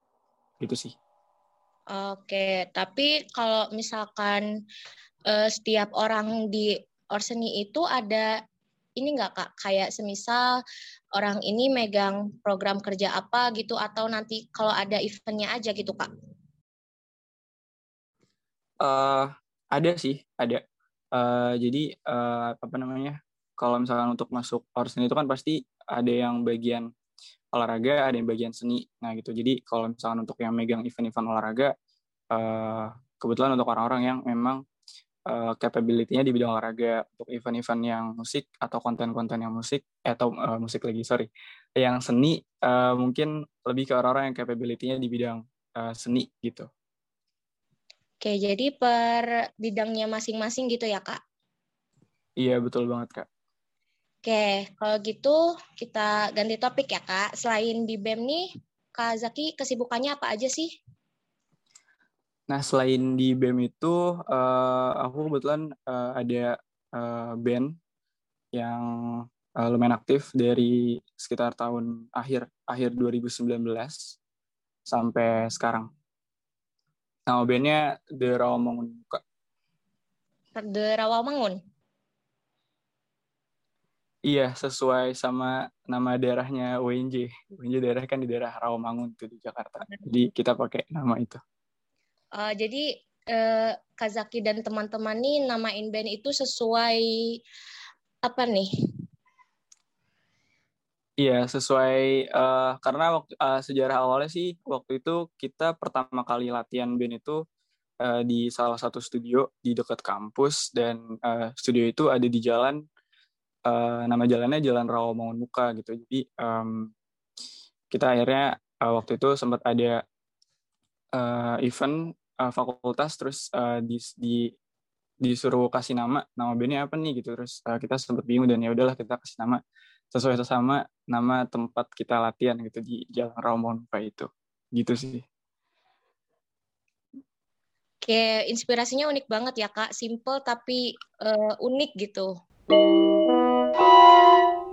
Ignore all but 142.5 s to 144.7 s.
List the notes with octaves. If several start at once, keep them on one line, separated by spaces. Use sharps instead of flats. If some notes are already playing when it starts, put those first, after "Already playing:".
G3 E4 D#5 F#7
B3
F4 F#4 G5 B5 C6